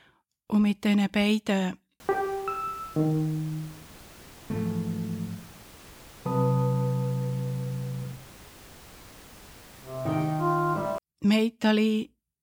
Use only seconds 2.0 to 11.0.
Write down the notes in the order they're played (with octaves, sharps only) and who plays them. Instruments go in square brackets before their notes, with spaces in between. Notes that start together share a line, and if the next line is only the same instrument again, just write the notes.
[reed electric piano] G4
E6
D#3
[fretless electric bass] G#2 E3 F3 A3
[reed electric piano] C3 F#3 B4 A5 D#6
[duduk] C3
[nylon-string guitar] D#3 G5
[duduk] F4
[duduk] G3 [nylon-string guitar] E5